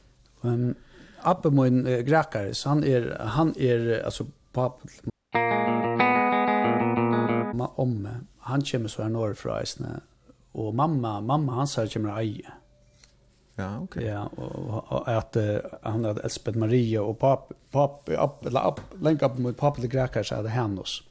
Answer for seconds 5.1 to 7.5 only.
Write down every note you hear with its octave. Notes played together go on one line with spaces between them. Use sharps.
A#2 A#3
G#3
A#2
A#2
G#3 B3
G#3
G#3
G#3
A#2
A#2
A#2
G#3
A#2